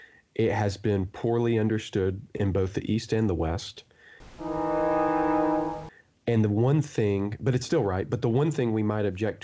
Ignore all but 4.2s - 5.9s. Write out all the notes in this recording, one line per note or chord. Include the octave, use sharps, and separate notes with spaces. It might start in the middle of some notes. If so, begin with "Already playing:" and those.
D#3 E3 D#4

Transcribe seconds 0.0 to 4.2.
It has been poorly understood in both the East and the West.